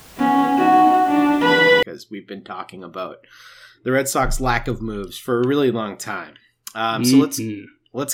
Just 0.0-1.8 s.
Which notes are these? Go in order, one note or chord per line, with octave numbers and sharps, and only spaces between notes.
B3 C#4
D#4 F#4
D4
B4 B5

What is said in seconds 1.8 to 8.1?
because we've been talking about the Red Sox lack of moves for a really long time. Um, so let's Mhm. Let's